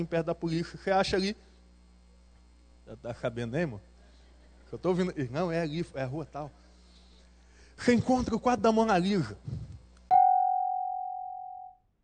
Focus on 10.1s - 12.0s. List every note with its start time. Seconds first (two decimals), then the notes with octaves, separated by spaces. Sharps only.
10.11 F#5 G5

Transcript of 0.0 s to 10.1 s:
perto da polícia. Você acha ali. Está sabendo, né, irmão? Eu estou ouvindo. Não, é ali, é a rua tal. Você encontra o quadro da Mona Lisa,